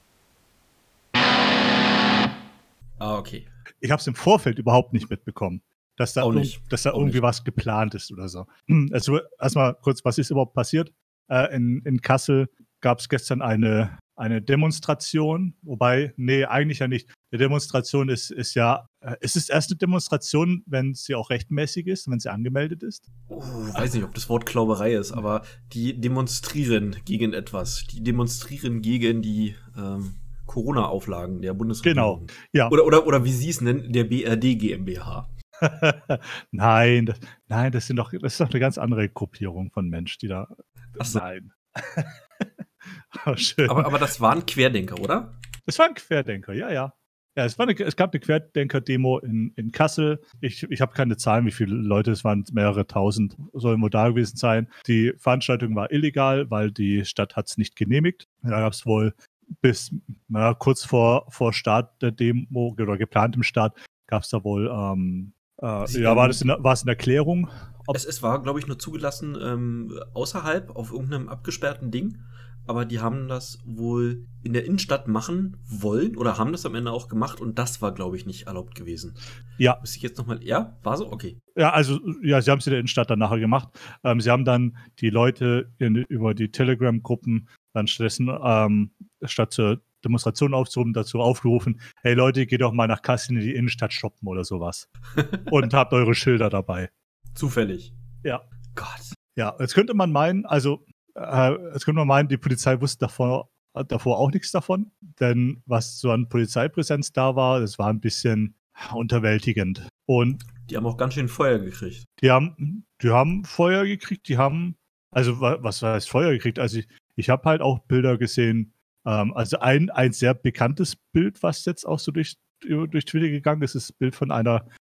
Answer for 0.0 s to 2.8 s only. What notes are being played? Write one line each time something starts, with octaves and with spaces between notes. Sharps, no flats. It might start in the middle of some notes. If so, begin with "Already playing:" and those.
C#2 B2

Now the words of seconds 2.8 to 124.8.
Ah, okay. Ich habe es im Vorfeld überhaupt nicht mitbekommen. Dass da, nicht. Dass da Auch irgendwie nicht. was geplant ist oder so. Hm, Also erstmal kurz, was ist überhaupt passiert? Äh, in, in Kassel gab es gestern eine, eine Demonstration, wobei, nee, eigentlich ja nicht. Die Demonstration ist, ist ja, äh, es ist erst eine Demonstration, wenn sie auch rechtmäßig ist, wenn sie angemeldet ist. Oh, weiß nicht, ob das Wort Klauberei ist, aber die demonstrieren gegen etwas. Die demonstrieren gegen die ähm, Corona-Auflagen der Bundesregierung. Genau, ja. Oder, oder, oder wie sie es nennen, der BRD GmbH. nein, das, nein, das sind doch, das ist doch eine ganz andere Gruppierung von Menschen, die da. Ach so. Nein. schön. Aber, aber das waren Querdenker, oder? Es war ein Querdenker, ja, ja. Ja, es, war eine, es gab eine Querdenker-Demo in, in Kassel. Ich, ich habe keine Zahlen, wie viele Leute, es waren mehrere tausend, sollen wohl da gewesen sein. Die Veranstaltung war illegal, weil die Stadt hat es nicht genehmigt. Da gab es wohl bis na, kurz vor, vor Start der Demo oder geplantem Start gab es da wohl, ähm, äh, Sie ja, war das in, war es in Erklärung? Es, es war, glaube ich, nur zugelassen ähm, außerhalb auf irgendeinem abgesperrten Ding. Aber die haben das wohl in der Innenstadt machen wollen oder haben das am Ende auch gemacht und das war, glaube ich, nicht erlaubt gewesen. Ja, Muss ich jetzt nochmal. Ja, war so? Okay. Ja, also, ja, sie haben es in der Innenstadt dann nachher gemacht. Ähm, sie haben dann die Leute in, über die Telegram-Gruppen dann stattdessen, ähm, statt zur Demonstration aufzurufen, dazu aufgerufen, hey Leute, geht doch mal nach Kassel in die Innenstadt shoppen oder sowas. Und habt eure Schilder dabei. Zufällig. Ja. Gott. Ja, jetzt könnte man meinen, also, äh, jetzt könnte man meinen, die Polizei wusste davor, davor auch nichts davon. Denn was so an Polizeipräsenz da war, das war ein bisschen unterwältigend. Und Die haben auch ganz schön Feuer gekriegt. Die haben, die haben Feuer gekriegt, die haben, also wa- was heißt Feuer gekriegt? Also ich, ich habe halt auch Bilder gesehen, ähm, also ein, ein sehr bekanntes Bild, was jetzt auch so durch, durch Twitter gegangen ist, ist das Bild von einer,